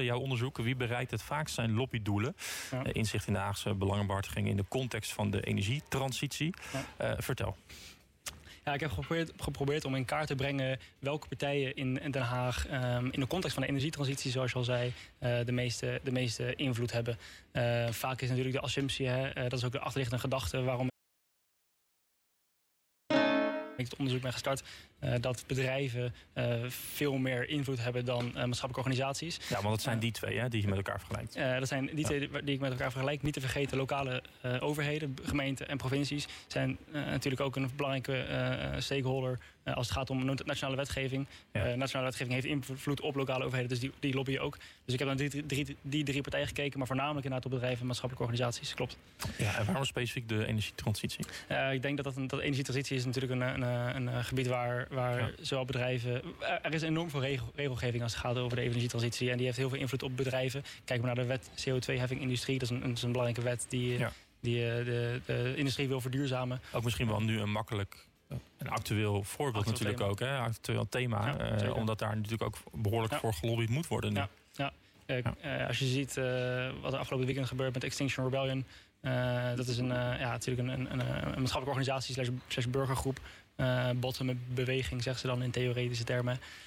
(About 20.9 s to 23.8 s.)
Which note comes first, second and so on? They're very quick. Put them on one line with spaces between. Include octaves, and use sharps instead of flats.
D#4 C#4 A3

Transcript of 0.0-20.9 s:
Jouw onderzoek, wie bereikt het vaakst zijn Ja. Eh, inzicht in de Haagse belangenbehartiging in de context van de energietransitie. Ja. Eh, vertel. Ja, ik heb geprobeerd, geprobeerd om in kaart te brengen welke partijen in, in Den Haag ehm, in de context van de energietransitie, zoals je al zei, eh, de, meeste, de meeste invloed hebben. Eh, vaak is natuurlijk de assumptie, hè, eh, dat is ook de achterliggende gedachte waarom